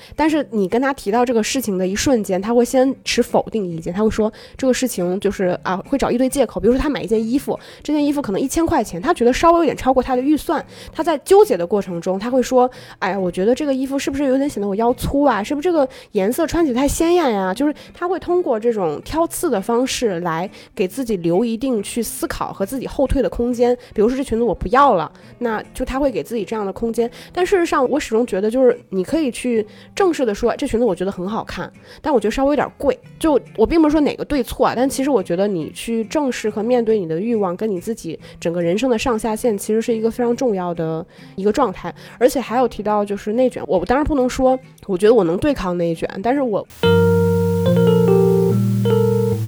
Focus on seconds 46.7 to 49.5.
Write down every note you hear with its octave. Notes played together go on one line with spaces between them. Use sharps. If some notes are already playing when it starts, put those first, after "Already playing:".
G2 F3 A#4
A#2 F3 C5
A#4
A4
G4
A#2 G3
A#4
A4
A2